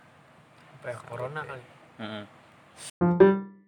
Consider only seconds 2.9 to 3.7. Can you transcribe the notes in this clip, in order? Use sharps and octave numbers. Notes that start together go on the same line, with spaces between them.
F3
G3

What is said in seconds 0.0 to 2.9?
apa ya corona kali Mm-mm.